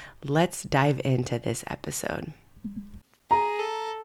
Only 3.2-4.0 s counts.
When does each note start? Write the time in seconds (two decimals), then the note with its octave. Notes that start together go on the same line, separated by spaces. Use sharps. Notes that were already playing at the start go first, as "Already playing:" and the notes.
3.31 G#4 A#5
3.59 A4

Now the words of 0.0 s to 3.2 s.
let's dive into this episode.